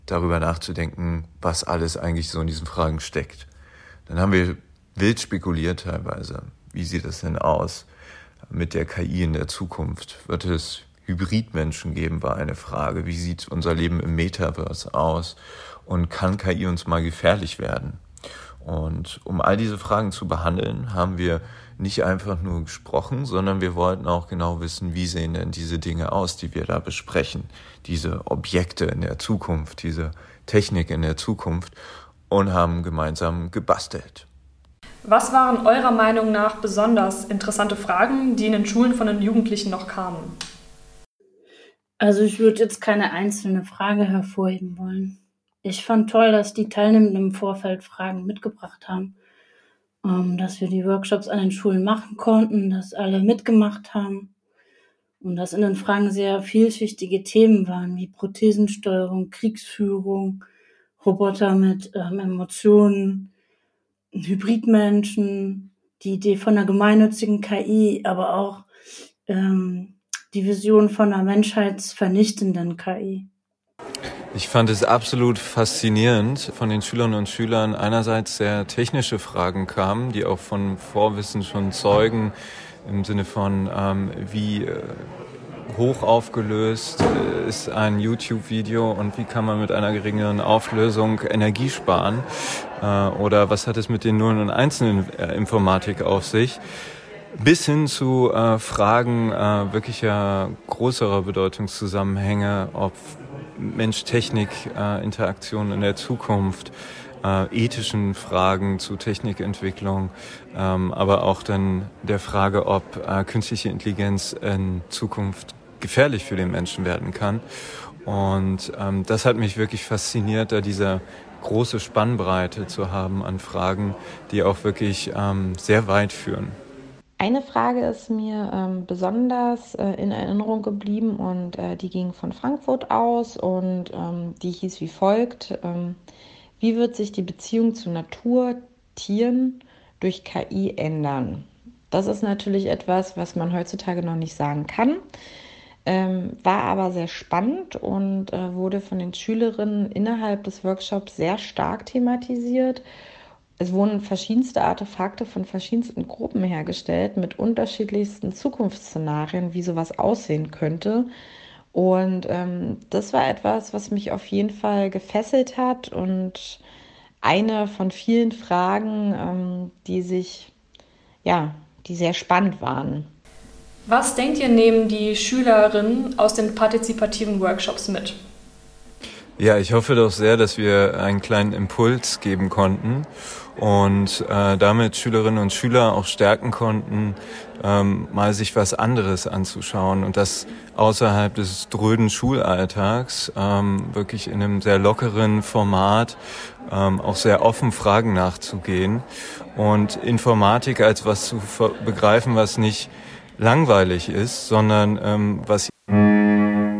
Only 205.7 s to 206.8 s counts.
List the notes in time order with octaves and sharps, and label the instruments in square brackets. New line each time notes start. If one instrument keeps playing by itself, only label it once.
[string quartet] G#2